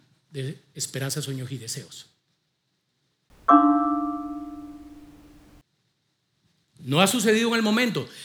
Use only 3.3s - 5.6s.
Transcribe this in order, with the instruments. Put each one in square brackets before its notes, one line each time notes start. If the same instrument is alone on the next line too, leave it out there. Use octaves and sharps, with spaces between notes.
[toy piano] D4 D#4 F5 C6 D6 E6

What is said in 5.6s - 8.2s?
No ha sucedido en el momento.